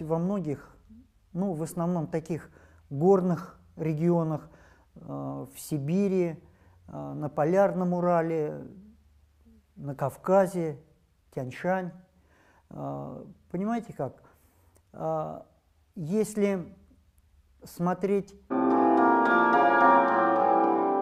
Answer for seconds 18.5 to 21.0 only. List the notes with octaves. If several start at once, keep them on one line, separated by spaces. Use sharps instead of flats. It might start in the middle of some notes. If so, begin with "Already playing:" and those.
Already playing: A2 C3 F3 D4
E3 A3
D3 A#3
F3 A3 A#3
C#3 A#3
F#3 A3 C4
A2
E3 G3
D3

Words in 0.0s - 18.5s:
во многих, ну, в основном таких горных регионах, э, в Сибири, э, на Полярном Урале, на Кавказе, Тяньшань. Э, Понимаете как? Если смотреть